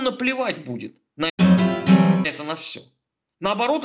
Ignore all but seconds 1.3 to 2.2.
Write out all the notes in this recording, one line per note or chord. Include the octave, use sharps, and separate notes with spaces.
F2 F#3 A3 D#4 C5
E4 F4 G4
C3 E3 F#3 G3 A3 B4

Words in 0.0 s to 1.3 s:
наплевать будет на